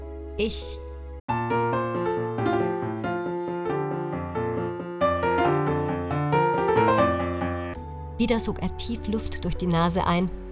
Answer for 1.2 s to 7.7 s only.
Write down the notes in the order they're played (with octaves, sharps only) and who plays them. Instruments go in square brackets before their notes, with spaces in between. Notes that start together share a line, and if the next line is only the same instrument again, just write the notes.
[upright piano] A#2 A5
A#2 A#4
A#2 C5
F3
A4
A#2
A2 G4
F4
G4
F3
A2
F3 F4
F3
F3
A4
D3 G4
F3
F2
A#2 A4
F3
F3
F2 D5
F3 A#4
F4
D3 G4
F2 A4
F2
D3
F3 A#4
F3 G4
A4
A2 A#4
C5
F2 D5
F2
F2